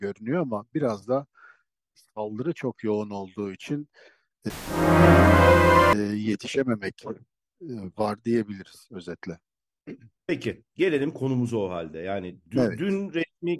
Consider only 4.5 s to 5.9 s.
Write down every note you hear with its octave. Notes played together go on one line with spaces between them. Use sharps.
F2 E3 F3 G3 C#4 D#4
B4 C5 C6
D5 B5 C6 F6 C7